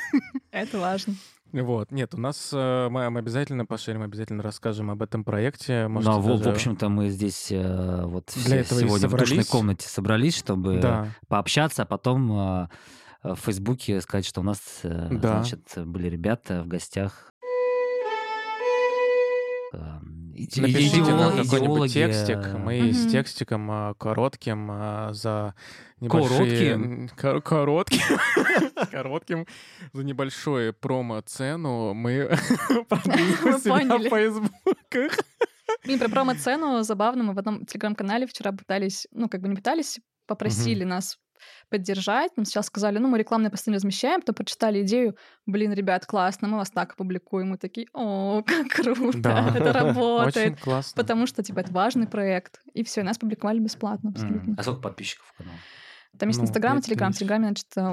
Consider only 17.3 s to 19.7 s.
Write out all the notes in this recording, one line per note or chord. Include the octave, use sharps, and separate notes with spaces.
B4
A4
B4
B4